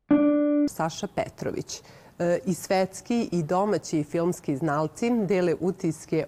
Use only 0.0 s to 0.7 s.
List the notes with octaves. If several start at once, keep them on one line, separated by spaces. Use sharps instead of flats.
D4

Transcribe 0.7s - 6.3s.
Saša Petrović. E, I svetski i domaći filmski znalci dele utiske